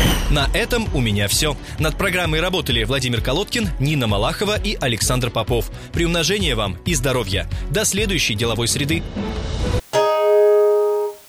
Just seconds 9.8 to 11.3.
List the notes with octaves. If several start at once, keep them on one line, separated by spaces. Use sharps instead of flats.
D#4 G#4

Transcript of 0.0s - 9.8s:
На этом у меня все. Над программой работали Владимир Колодкин, Нина Малахова и Александр Попов. Приумножения вам и здоровья. До следующей деловой среды.